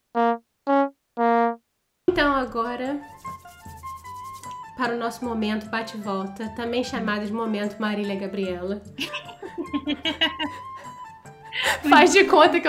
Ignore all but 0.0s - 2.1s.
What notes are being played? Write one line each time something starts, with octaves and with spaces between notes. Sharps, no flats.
A#3
C#4
A#3